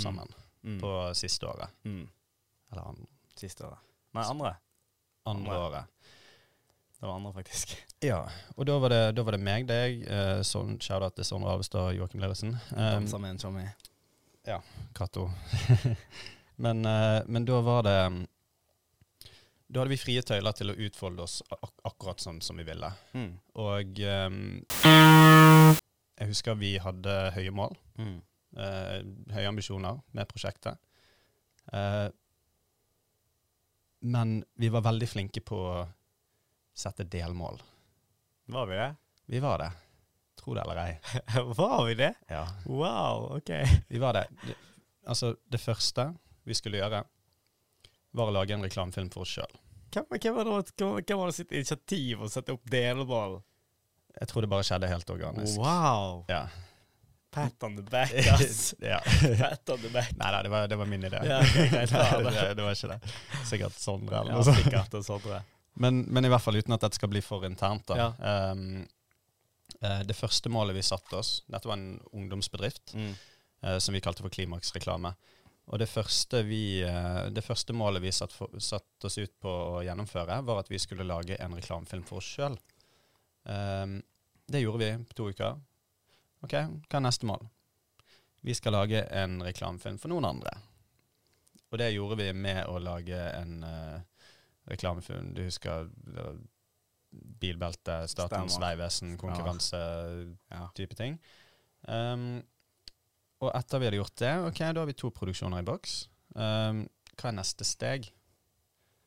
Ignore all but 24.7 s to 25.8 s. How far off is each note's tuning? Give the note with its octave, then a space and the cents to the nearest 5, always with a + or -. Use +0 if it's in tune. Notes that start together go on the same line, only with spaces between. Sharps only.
D#3 +20